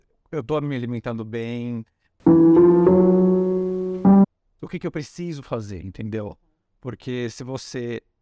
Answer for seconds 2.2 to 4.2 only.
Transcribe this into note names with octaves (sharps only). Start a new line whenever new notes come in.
E3
F3
F#3
G3